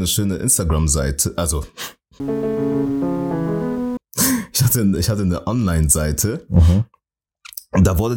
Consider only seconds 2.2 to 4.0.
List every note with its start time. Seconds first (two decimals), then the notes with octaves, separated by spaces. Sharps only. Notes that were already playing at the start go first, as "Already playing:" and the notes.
Already playing: C#3
2.28 A3
2.43 A3
2.57 C#3
2.72 C#3
2.86 C#3
3.02 F3
3.17 C#3
3.31 E3
3.47 G#3
3.61 B3
3.76 B3